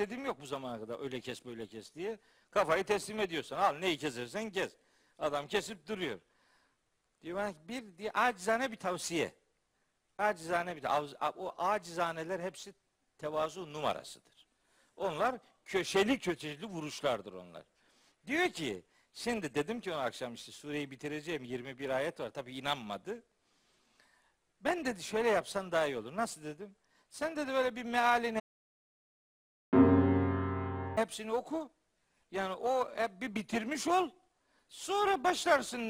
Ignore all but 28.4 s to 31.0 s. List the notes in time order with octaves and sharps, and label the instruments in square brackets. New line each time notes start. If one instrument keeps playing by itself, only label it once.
[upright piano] F#2 C3 A#3